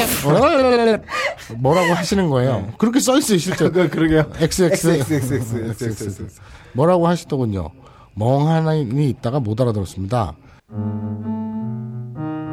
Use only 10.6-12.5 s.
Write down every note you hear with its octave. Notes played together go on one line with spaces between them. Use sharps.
G#2 A3
A3
B2
D#3